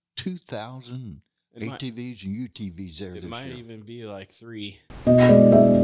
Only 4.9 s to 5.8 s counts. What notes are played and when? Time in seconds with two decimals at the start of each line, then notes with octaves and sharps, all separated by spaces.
5.06 B2 D#5
5.29 G#3 D5
5.52 G#3 E5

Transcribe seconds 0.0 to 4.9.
2,000 ATVs and UTVs there It might year. even be like three.